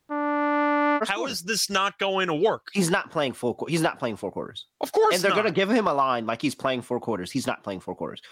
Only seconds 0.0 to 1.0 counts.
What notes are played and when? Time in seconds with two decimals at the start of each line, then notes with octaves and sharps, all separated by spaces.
0.12 D4